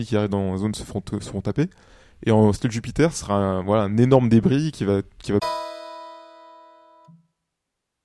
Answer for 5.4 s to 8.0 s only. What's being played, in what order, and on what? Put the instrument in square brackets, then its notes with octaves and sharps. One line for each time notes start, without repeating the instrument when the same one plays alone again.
[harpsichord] E4 B4 D#5